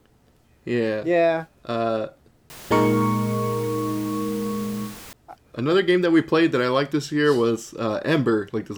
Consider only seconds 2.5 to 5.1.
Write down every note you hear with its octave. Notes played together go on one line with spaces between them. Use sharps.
A#2 G#3 D#4 A#4 C#6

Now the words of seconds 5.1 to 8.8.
another game that we played that I liked this year was uh, Embr, like this